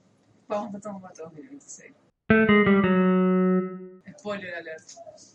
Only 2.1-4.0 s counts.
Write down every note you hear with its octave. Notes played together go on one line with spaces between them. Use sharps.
A3
G#3
G3
F#3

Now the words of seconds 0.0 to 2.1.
Vamos a tomar para 2026.